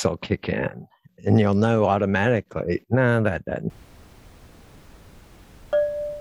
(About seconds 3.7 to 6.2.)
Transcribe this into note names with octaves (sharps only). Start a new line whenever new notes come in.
D5